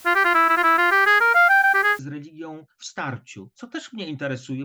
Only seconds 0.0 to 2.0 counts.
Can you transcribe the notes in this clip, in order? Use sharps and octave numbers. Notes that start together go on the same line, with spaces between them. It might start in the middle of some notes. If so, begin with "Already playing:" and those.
F4
G4
F4
E4
E4
F4
E4
F4
G4
G#4
A#4
F5
G5
G5
G4
G#4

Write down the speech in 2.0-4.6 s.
z religią w starciu, co też mnie interesuje,